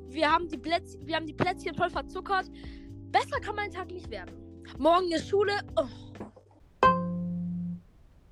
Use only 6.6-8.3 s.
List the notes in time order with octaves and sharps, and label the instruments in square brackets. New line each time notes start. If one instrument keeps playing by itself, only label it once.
[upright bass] G2 F3 [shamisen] C5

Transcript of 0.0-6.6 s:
Wir haben, die Plätz wir haben die Plätzchen voll verzuckert. Besser kann mein Tag nicht werden. Morgen ist Schule. Oh,